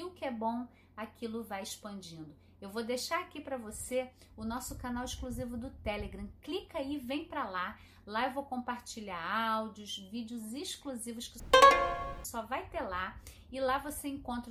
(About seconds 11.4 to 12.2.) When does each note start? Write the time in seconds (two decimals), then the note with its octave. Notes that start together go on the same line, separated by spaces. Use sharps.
11.53 C5
11.62 C#5
11.71 F4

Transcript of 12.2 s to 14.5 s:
só vai ter lá. E lá você encontra